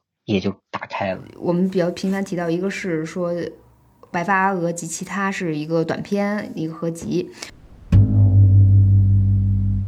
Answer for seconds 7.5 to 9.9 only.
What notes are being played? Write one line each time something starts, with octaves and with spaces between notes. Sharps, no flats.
G#1 G2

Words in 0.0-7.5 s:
也就打开了。我们比较频繁提到一个是说《白发阿娥及其他》是一个短片一个合集，